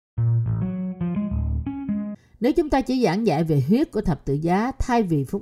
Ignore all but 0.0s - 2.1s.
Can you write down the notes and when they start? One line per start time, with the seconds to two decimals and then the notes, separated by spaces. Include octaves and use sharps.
0.18 A#2
0.46 A1
0.62 F#3
1.01 F3
1.16 G#3
1.31 D1
1.67 C#4
1.89 G#3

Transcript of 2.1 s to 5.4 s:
Nếu chúng ta chỉ giảng dạy về huyết của thập tự giá thay vì phúc